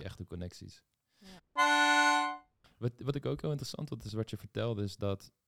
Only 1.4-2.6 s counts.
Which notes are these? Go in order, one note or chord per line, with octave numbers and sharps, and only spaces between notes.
D4 F#5 C6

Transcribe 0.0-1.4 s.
echte connecties. Ja.